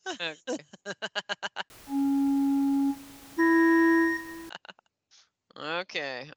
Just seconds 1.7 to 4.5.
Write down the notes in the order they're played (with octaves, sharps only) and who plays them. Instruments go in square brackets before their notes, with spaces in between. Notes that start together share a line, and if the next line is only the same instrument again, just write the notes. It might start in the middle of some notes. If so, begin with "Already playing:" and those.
[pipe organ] C#4
[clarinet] E4 [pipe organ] A#6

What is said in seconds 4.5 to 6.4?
Okay.